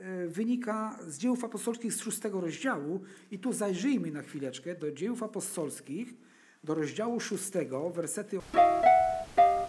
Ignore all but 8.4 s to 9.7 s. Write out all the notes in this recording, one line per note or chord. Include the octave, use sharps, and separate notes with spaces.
E4 F#4 D#5 F5
E5 F#5
G4 D#5 F5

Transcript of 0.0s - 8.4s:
e, wynika z dziełów apostolskich z szóstego rozdziału i tu zajrzyjmy na chwileczkę do dziełów apostolskich, do rozdziału szóstego, wersety